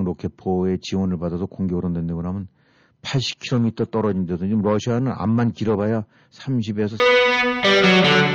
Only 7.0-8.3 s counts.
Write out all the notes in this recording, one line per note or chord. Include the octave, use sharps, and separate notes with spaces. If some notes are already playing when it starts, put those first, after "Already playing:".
Already playing: B3
G3
F#3
D3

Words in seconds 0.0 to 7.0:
로켓포의 지원을 받아서 공격을 한다고 하면 80km 떨어진 데서 지금 러시아는 암만 길어봐야 30에서